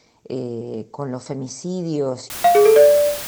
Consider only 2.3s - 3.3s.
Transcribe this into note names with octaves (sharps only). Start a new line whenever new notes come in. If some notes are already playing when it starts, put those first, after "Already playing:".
F5
G#4
A4
D5